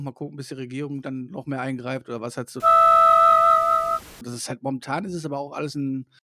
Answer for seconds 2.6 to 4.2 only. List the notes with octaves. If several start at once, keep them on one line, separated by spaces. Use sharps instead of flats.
E5 D#6 E6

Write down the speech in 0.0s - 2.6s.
Mal gucken, bis die Regierung dann noch mehr eingreift oder was halt so.